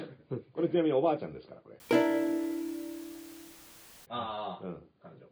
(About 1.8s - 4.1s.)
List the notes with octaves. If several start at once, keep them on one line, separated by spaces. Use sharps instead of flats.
D4 E4 A#4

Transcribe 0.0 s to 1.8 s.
う。これちなみにおばあちゃんですから、これ。